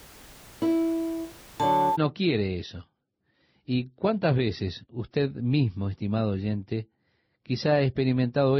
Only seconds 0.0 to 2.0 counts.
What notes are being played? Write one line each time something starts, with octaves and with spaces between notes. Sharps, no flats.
E4
D3 F#3 A5